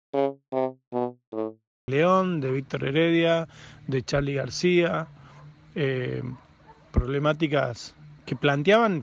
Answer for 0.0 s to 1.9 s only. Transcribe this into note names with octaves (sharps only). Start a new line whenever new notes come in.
C#3
C3
B2
A2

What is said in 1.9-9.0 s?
León, de Víctor Heredia, de Charlie García, eh, problemáticas que planteaban